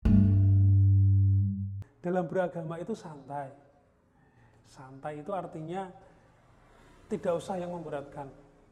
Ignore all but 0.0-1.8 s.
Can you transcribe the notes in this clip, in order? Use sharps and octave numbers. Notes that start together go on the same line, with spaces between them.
G2 A3